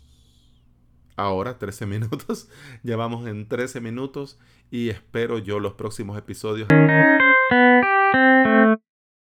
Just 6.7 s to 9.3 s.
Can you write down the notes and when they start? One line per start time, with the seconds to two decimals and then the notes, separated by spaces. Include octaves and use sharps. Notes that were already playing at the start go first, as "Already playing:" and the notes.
Already playing: D#3 C#4
6.89 D#4
7.20 C5
7.51 B3
7.83 G4
8.14 C4
8.45 A3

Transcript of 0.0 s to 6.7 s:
Ahora 13 minutos. Ya vamos en 13 minutos y espero yo los próximos episodios